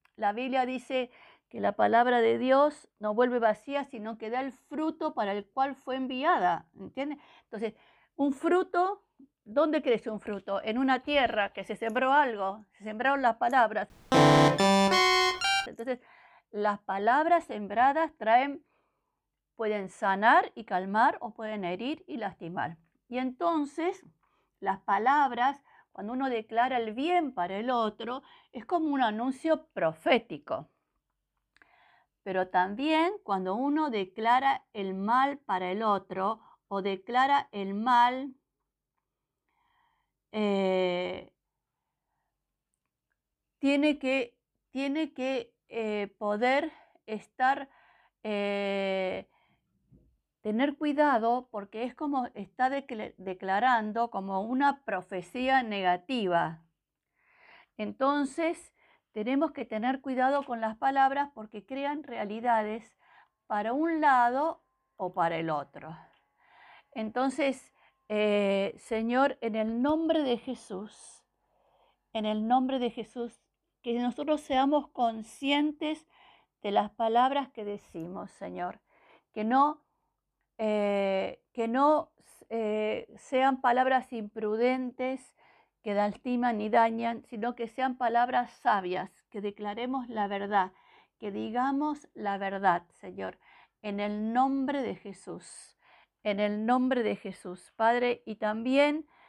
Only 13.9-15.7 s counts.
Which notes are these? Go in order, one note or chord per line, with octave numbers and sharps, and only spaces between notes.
D3 E3 C4
G3 A6
F#4 C6 C#6
G5 F6